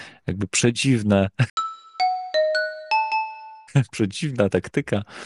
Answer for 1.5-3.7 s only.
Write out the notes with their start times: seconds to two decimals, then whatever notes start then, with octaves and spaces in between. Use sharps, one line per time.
1.57 E6
2.00 F#5
2.34 D#5
2.55 F#6
2.91 A5
3.12 A5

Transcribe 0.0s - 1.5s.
Jakby przedziwna,